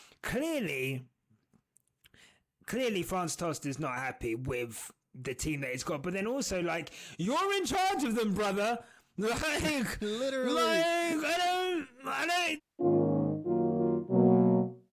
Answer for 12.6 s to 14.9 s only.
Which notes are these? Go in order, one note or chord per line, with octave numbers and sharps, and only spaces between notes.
G#2 D#3 A#3 C#4 F4
D#4
F#2 D#3 F#3 A#3 F4
F4
B2 F#3 A#3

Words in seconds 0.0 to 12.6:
clearly, clearly Franz Tost is not happy with the team that he's got. But then also, like, you're in charge of them, brother. Like, Literally. like I don't, I don't.